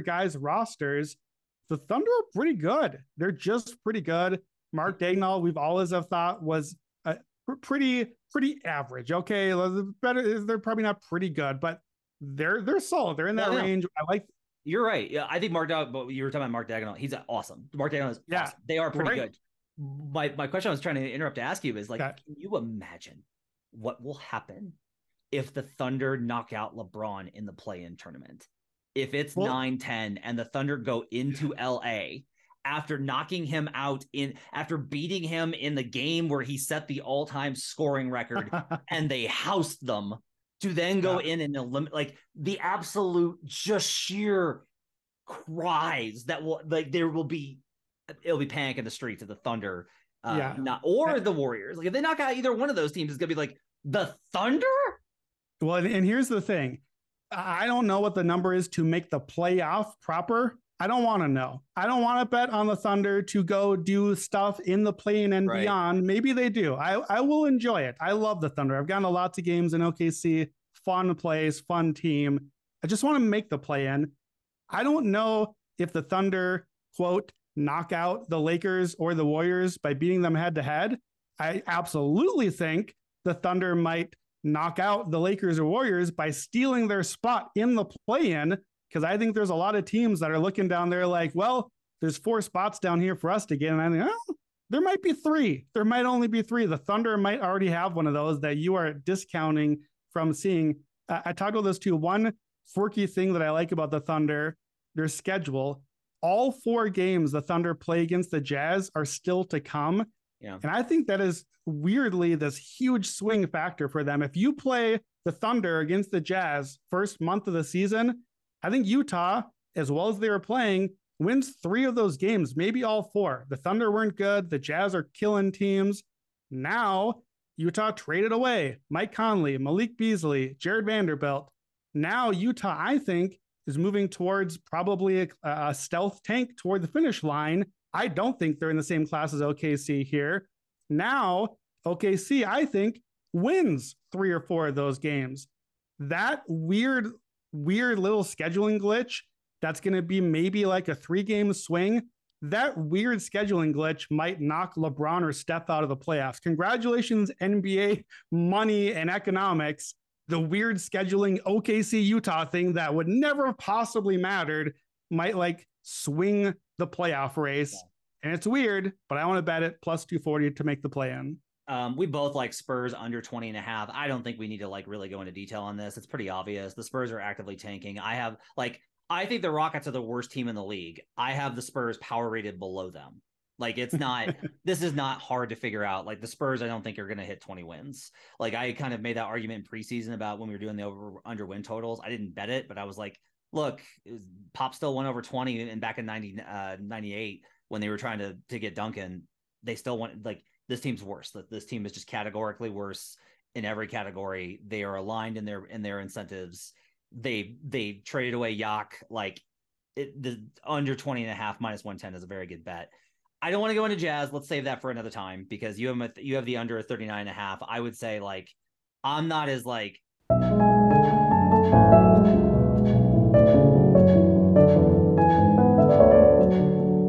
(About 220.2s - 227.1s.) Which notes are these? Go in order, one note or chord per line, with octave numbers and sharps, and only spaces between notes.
B1 E5
G#3
G#5
G#3
D3 G#5
A3 G#5
F#2 A5
A3 A5
A1 G#5
F#3 E5
G#3
C#2
B2
G#3
B1
A2
D2 D5
C#3
F#3
F#2 C#5
E3
F#2
D3 D5
E2
E2
E3 G#5
G#2
B3
D3 E5
D5
D2 C#5
D5
D2
F#3
D3
F#3